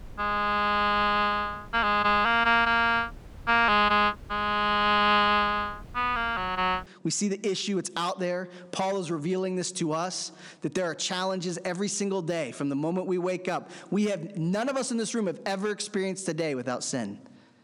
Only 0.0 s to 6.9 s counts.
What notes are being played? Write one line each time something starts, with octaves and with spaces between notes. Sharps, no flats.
G#3
A#3
G#3
G#3
A#3
A#3
A#3
A#3
G#3
G#3
G#3
B3
A#3
F#3
F#3